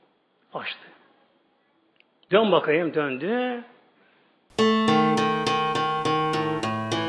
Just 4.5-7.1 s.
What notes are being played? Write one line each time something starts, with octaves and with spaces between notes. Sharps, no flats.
A3
D#3
D#3
D#3
D#3
D#3
A2
A2
E3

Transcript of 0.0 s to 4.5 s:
Açtı. Dön bakayım döndü.